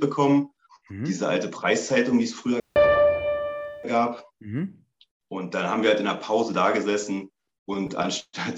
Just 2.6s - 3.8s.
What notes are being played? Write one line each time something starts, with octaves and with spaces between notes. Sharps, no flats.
D5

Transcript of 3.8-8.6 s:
gab. Mhm. Und dann haben wir halt in der Pause da gesessen und anstatt